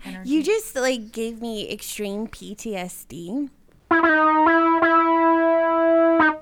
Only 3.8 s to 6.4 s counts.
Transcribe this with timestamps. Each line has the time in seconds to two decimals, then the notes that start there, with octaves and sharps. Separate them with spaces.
3.91 E4
4.03 E4
4.09 D#4
4.46 E4
4.82 E4
6.19 D#4